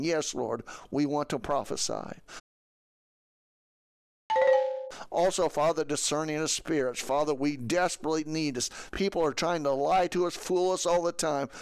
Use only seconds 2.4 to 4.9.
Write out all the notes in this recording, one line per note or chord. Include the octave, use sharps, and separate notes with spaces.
A5
C5
C#5
C5
G#5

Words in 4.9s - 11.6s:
Also, Father, discerning of spirits. Father, we desperately need this. People are trying to lie to us, fool us all the time.